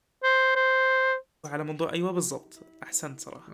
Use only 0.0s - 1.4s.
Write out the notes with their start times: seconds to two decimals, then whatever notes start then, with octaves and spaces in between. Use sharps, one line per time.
0.24 C5
0.56 C5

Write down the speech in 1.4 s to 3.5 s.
على موضوع أيوه بالضبط أحسنت صراحة.